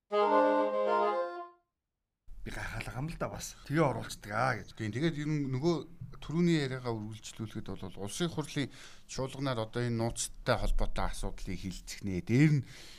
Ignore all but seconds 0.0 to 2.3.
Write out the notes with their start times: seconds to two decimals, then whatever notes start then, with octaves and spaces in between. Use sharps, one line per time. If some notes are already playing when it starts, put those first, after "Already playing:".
0.12 G#3 G#4
0.22 A#4
0.26 D4 C5
0.42 G#3
0.56 G#3
0.71 G#3 C5
0.86 F4 A#4
1.01 F4 G#4
1.12 C5